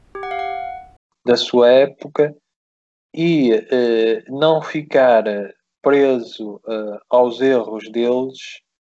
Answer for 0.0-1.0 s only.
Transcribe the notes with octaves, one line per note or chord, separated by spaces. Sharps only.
G4
F#5
F5
F#5